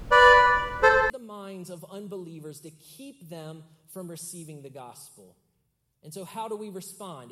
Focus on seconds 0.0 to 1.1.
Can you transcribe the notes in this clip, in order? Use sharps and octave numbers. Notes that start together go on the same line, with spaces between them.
B4 D5
A4 C5